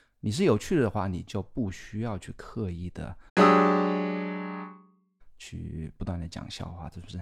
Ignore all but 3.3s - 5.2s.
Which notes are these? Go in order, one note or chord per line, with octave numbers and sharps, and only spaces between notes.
F#3 G#3 D4 G4 D#6 E6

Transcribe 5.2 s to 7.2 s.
去不断的讲笑话，是不是？